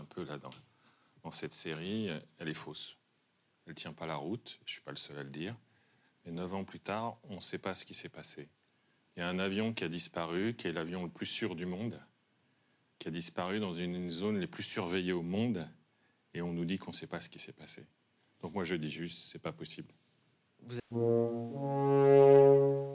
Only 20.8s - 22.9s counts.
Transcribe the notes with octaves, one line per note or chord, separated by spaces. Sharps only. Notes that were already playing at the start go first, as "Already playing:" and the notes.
A#2
C#3